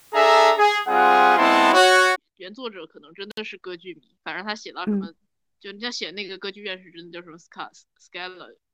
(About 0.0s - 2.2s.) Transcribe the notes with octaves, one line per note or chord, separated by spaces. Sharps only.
D4 G#4 A4 E5 A#5
G#4
G3 C4 F4 G#4 F#5
G#3 B3 C4 E4 A5 C6
F#4 C#5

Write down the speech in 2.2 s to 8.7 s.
原作者可能真的是歌剧迷，反正他写到什么，就人家写那个歌剧院是真的叫什么 Scar Scala，